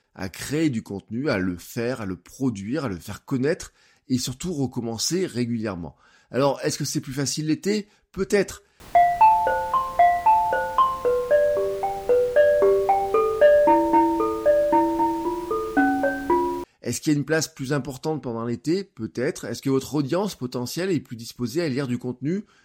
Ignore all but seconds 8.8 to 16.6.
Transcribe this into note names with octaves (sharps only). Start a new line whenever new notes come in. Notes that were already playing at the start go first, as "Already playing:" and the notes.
F5
A5
C5
C6
F5
A5
C5
C6
B4
D5
G4
G5
B4
D5
G4
G5
A4
D5
E4
E4
A4
D5
E4
E4
F4
A4
C#4
C#5
F4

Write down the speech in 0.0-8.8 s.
à créer du contenu, à le faire, à le produire, à le faire connaître, et surtout recommencer régulièrement. Alors, est-ce que c'est plus facile l'été? Peut-être.